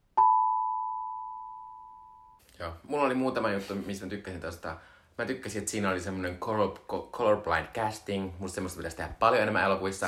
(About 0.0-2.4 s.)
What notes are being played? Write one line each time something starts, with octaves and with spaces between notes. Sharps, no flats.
A5 B5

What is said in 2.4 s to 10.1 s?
Joo. Mulla oli muutama juttu, mistä mä tykkäsin tästä. Mä tykkäsin, että siinä oli semmoinen color, co- colorblind casting. Musta semmoista pitäisi tehdä paljon enemmän elokuvissa.